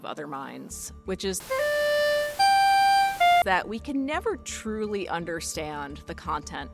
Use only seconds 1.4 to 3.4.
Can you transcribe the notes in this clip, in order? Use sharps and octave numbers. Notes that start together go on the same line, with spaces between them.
C5
D5
G5
F5